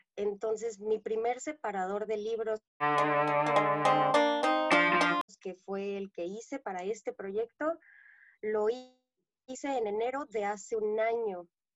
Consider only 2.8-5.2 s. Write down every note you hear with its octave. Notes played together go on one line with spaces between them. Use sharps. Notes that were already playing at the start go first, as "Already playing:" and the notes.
Already playing: D3
G#3
G#3
A#3
G#3
G#3 C4
A#3 D4
C4 D#4
F3 D4 F4
F3
D4 F4